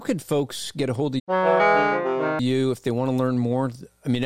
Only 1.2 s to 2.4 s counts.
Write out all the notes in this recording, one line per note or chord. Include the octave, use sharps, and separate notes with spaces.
F#3
E3
G#3
D3
F3
C3
D#3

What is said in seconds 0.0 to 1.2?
could folks get a hold of